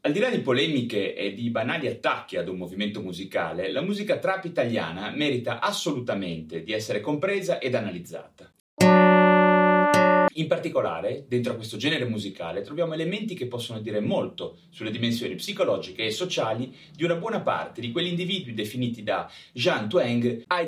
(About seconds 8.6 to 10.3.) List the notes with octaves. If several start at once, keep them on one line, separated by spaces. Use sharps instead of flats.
F#3 D4
F#3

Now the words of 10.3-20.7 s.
In particolare, dentro a questo genere musicale troviamo elementi che possono dire molto sulle dimensioni psicologiche e sociali di una buona parte di quegli individui definiti da Jean Tweng High